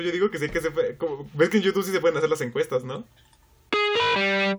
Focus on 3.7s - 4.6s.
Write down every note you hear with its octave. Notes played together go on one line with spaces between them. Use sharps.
G#4
A#4 B5
G3